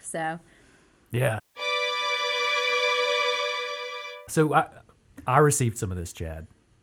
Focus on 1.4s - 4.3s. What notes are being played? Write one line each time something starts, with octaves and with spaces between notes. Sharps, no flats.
B4 D5 D6 G#6